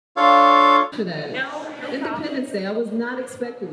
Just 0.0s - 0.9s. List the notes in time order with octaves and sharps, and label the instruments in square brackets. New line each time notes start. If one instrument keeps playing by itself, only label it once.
[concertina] D4 F4 A4 C#5 F5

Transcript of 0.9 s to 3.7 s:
for that. No, no. Independence Day. I was not expecting